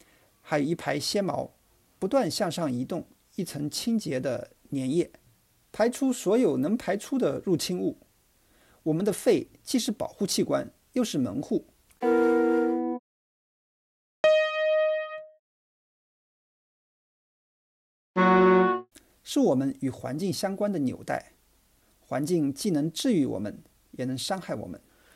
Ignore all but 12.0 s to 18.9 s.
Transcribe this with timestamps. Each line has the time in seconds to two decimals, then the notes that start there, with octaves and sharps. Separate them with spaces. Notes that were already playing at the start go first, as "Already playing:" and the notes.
12.03 B3 E4 A#4
14.24 D#5
18.17 A#2 F#3 F#4